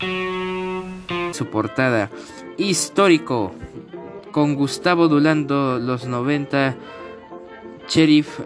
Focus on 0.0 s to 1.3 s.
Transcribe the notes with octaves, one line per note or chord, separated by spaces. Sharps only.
F#3
F3